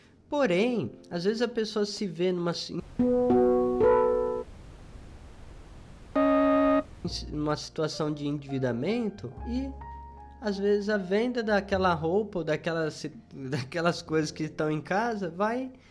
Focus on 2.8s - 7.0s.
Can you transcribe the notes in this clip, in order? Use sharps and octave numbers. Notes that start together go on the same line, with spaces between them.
B3
B3 F#4
A4 B4
C#4 D#5